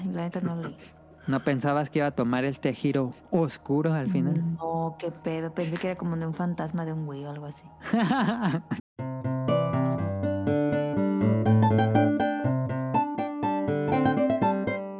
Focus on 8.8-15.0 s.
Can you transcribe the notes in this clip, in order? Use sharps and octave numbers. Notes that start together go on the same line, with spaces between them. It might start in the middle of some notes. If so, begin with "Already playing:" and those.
C3
C3
E3 D5
C3
G2
D4
D3
D4
G3
A2
A2 G5
A5
A2
G5
D4 G5
D4 G5
C3
C3
D4 A5
D4 G5
G3 A5
D3
A5
C4 G5
G5
C4 D5
E5
G3 A5
G3 C5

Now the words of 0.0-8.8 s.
Y la neta no leí. ¿No pensabas que iba a tomar este giro oscuro al final? No, qué pedo. Pensé que era como de un fantasma de un Wii o algo así.